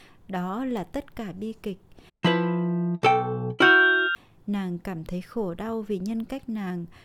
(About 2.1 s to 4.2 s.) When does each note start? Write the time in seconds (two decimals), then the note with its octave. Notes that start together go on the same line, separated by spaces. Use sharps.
2.25 F3 E4 B4
3.03 B1 A4 G5
3.60 E4 F#4 F6 G6 F7